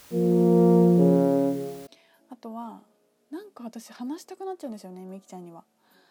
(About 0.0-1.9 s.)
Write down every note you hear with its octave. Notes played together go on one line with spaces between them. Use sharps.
F3 A#3
C#3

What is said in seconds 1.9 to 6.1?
あとはなんか私話したくなっちゃうんですよねみきちゃんには。